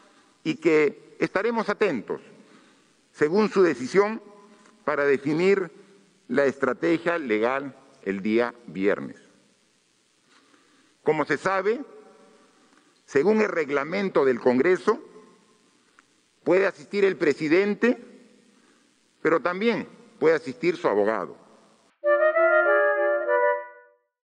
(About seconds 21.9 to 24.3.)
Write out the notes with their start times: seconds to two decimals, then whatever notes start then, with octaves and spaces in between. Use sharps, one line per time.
22.04 F4 D5
22.19 D#5
22.34 F4 E5
22.49 D#5
22.64 G#4 D5
22.95 F4 D5
23.18 D#5
23.25 B4 D5
23.40 D5